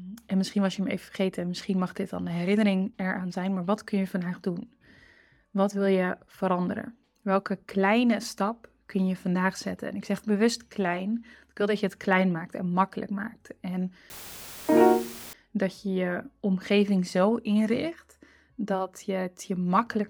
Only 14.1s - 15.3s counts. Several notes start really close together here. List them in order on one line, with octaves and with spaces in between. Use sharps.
D#4 A#3 F4 A#4 F#4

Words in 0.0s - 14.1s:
en misschien was je hem even vergeten, misschien mag dit dan een herinnering eraan zijn, maar wat kun je vandaag doen? Wat wil je veranderen? Welke kleine stap kun je vandaag zetten? En ik zeg bewust klein. Ik wil dat je het klein maakt en makkelijk maakt. En